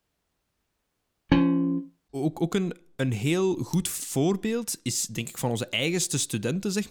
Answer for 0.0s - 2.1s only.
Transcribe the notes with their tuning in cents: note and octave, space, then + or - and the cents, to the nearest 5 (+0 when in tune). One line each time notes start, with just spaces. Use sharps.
F3 -25 C#4 +0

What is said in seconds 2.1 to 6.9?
Ook, ook een, een heel goed voorbeeld is, denk ik, van onze eigenste studenten, zeg